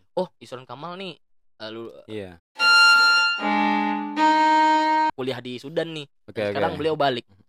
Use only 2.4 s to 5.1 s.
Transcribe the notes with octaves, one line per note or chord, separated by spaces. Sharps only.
A5 F6
G#3 D4
D#4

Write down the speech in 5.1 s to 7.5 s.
kuliah di Sudan nih. Oke Dan sekarang oke. beliau balik.